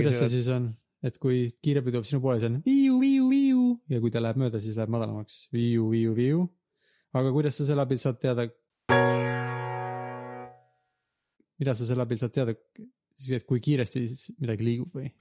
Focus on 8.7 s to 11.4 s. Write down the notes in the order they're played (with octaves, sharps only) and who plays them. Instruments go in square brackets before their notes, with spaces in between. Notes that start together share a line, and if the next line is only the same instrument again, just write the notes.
[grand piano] B2 A#4 C#5 G#6